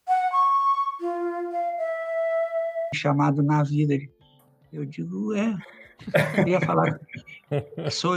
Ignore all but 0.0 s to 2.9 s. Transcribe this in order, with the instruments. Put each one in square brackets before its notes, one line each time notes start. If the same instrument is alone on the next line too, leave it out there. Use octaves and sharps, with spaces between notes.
[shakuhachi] F#5
C#6
F4
F5
E5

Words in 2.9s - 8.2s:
chamado na vida. Eu digo, é, eu ia falar, sou